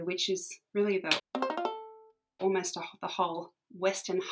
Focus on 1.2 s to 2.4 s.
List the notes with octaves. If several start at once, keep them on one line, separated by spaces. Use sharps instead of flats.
C4
C5
D#4
F4
A4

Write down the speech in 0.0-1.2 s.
which is really the